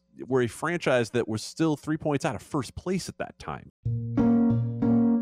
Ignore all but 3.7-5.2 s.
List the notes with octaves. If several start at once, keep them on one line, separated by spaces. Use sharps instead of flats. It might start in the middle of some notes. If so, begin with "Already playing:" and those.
A#2
A#3 C#4
A#2
A#3 C#4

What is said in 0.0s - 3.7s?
were a franchise that was still three points out of first place at that time.